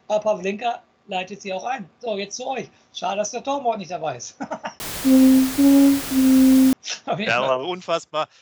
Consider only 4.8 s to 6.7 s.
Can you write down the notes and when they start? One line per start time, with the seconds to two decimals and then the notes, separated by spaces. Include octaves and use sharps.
5.05 C4
5.58 C#4
6.11 C4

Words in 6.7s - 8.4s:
ja, aber unfassbar,